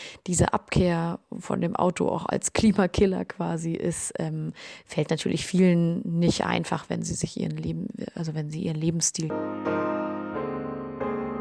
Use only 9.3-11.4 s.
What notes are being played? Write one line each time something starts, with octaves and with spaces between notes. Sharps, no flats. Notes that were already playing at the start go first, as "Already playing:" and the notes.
Already playing: G#2 F3 C4 D#4 A#4
G#2 F3 C4 D#4 A#4
D#2 D3 G#3 C4
D#2 D3 G#3 C4 G#4 C5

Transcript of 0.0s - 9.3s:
diese Abkehr von dem Auto auch als Klimakiller quasi ist, ähm, fällt natürlich vielen nicht einfach, wenn sie sich ihren Leben, also wenn sie ihren Lebensstil